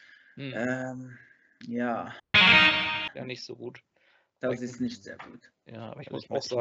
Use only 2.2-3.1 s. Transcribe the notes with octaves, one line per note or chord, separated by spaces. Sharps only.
G#3
F#3
A#3
D#4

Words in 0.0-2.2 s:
Hm. Ähm, ja.